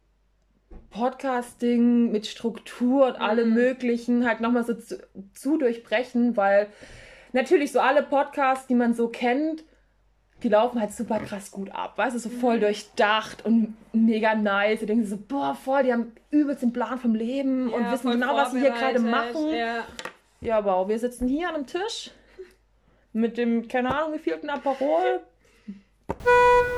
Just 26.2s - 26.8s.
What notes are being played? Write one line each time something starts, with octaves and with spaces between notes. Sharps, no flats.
B4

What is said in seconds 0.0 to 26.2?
Podcasting mit Struktur und allem Mhm. Möglichen halt nochmal so zu, zu durchbrechen, weil natürlich so alle Podcasts, die man so kennt, die laufen halt super krass gut ab, weißt du, so voll Mhm. durchdacht und mega nice. Du denkst so, boah, voll, die haben übelst den Plan vom Leben und Ja, wissen voll genau, was sie hier gerade machen. Ja. Ja, wow, wir sitzen hier an einem Tisch mit dem, keine Ahnung, wievielten Aperol.